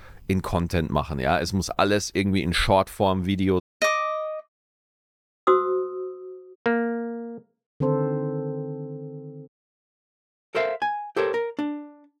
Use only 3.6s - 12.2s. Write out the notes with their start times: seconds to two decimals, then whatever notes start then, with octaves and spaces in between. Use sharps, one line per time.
3.82 D#5 D6
5.47 F#4 C5 D#6 E6
6.66 A#3
7.80 D3 D#3 C4 A4 C5
10.55 A4 A#4 C5 E5 F5
10.82 G#5
11.16 G4 A4 A#4 C5 C#5
11.34 A#4
11.59 D4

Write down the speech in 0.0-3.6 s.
in Content machen, ja. Es muss alles irgendwie in Shortform-Video